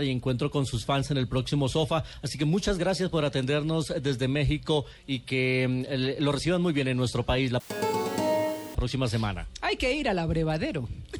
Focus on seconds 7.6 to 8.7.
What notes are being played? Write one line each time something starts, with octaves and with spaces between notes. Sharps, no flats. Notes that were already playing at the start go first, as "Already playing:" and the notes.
G#3
A4
F#4
C#4
D#4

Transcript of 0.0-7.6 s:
y encuentro con sus fans en el próximo sofá. Así que muchas gracias por atendernos desde México y que em, lo reciban muy bien en nuestro país la